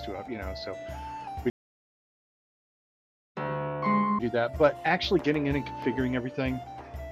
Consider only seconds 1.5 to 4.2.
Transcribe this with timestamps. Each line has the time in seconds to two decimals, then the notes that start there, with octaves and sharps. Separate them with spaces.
3.37 D2
3.82 G#3 C6 C#6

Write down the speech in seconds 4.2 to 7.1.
do that. But actually getting in and configuring everything,